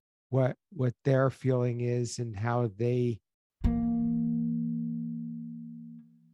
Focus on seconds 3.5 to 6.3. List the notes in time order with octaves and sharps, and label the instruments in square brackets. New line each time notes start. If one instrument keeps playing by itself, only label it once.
[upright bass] E3 A#3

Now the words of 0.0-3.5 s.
what what their feeling is and how they